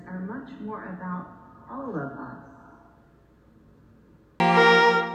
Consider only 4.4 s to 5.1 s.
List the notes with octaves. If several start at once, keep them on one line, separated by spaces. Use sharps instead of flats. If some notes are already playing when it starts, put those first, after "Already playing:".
Already playing: F3 A#3 G4
A#4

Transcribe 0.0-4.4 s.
are much more about all of us.